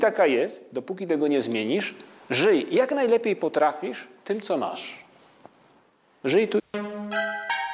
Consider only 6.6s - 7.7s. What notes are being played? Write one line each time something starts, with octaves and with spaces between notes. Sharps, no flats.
G#3
E5 G#5 F#6 G6 B6
G5 A#5 G6 G#6 C#7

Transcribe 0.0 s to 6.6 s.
taka jest, dopóki tego nie zmienisz, żyj jak najlepiej potrafisz tym, co masz. Żyj tu